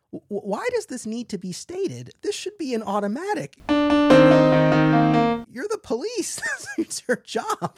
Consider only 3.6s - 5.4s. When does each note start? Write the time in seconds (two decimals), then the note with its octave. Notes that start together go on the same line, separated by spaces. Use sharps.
3.69 D4
3.90 D4
4.10 D#3 C4 C5
4.31 D#4
4.52 D#3
4.72 D#3
4.93 A#3
5.14 A#3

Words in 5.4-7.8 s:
You're the police. it's your job.